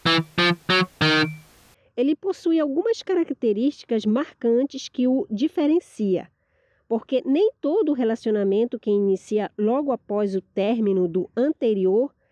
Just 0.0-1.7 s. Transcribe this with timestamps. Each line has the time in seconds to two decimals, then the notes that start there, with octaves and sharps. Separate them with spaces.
0.06 E3
0.39 F3
0.70 F#3
1.02 D#3